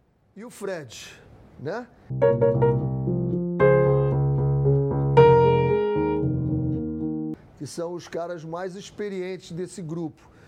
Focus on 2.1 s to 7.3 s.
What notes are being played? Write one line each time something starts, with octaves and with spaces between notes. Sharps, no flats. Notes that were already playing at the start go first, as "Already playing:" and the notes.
Already playing: C2
A#4 C#5
A#2
A#4 C#5
C2
A#4
C2
F3
F3
C#2 G#4 C5
C#2
C#2
C#2
C#3
C#2
F1 A#4
G#3
G#3
D#2
F1
D#2
A#3
D#3